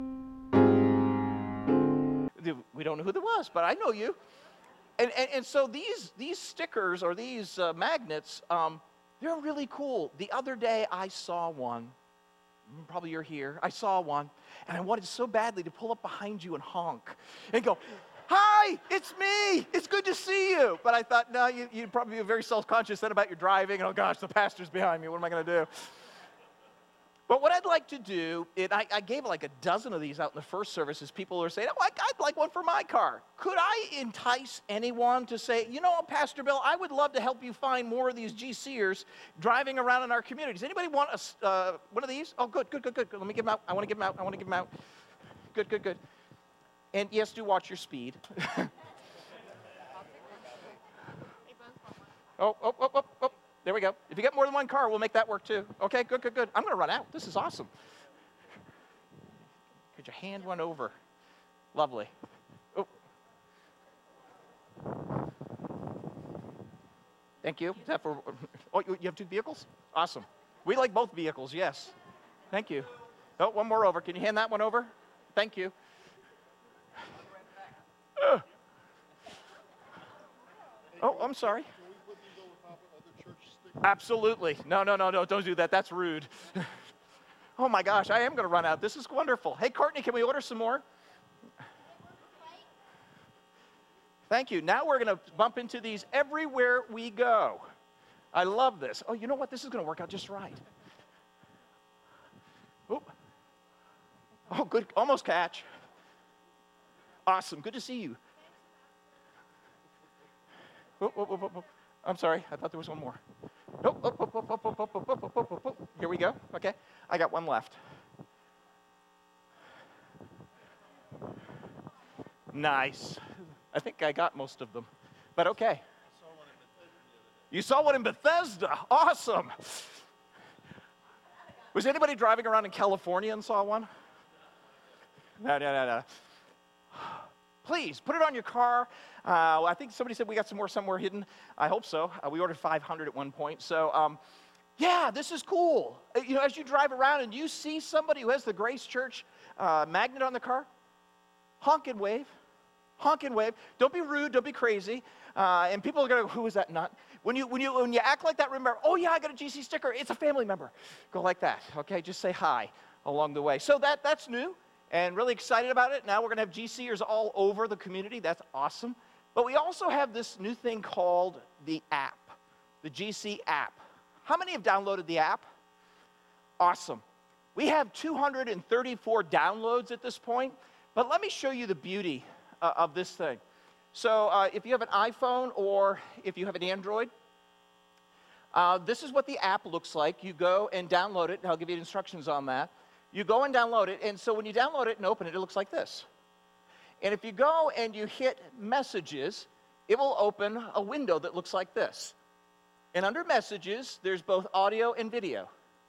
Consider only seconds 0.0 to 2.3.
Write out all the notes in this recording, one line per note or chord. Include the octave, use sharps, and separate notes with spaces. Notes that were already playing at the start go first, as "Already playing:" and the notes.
Already playing: C4
G#2 G3 C4 F4 G#4
D3 G#3 C4 F4